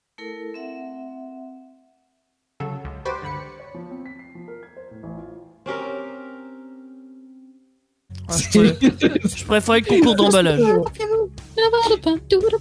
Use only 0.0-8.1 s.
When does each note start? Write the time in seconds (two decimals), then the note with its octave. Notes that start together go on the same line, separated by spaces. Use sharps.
0.18 A3 E4 A4 A#4
0.54 C4 E5 F#5
2.60 C#3 F#3 A4
2.84 C#2
3.05 F#4 G4 B4 C5 D5
3.22 G2 D3 B5 C#7
3.59 C#5
3.74 F3
3.91 C4
4.06 B6
4.19 C7
4.35 F3
4.48 A#4
4.63 G#6
4.77 C5
4.91 A2
5.03 A1
5.17 F4
5.66 C4 C#4 G4 A#4